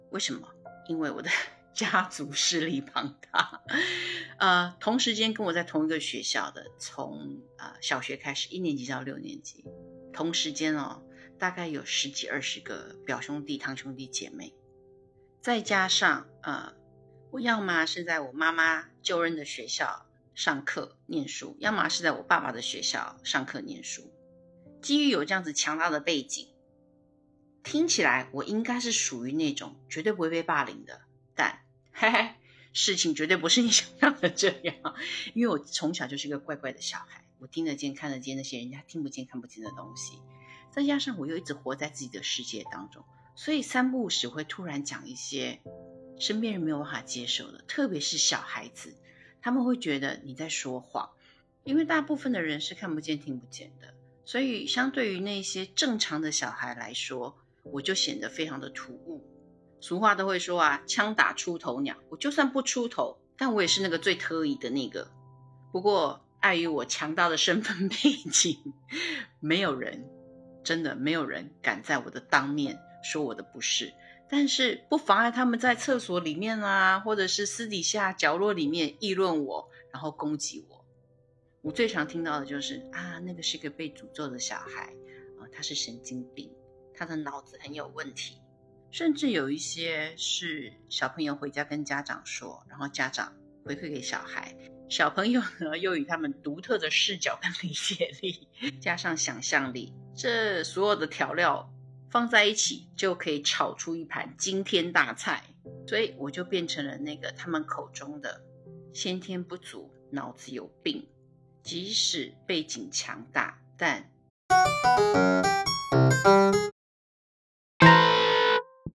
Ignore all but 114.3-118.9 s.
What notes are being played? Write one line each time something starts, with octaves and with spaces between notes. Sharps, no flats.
F#4
D5
B3
G#3
F#2
G4
C#6
C2
C5
G3
G#4
E3 A4 B4 C5 A#5